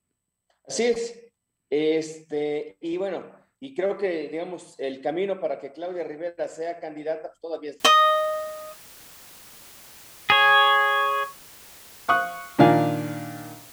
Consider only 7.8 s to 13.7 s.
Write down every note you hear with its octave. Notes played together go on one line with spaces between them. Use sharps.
D#5 D#6
G#4 C#5
F5 C#6 D#6 F#6
A#2 D#3 D4 F5 G#5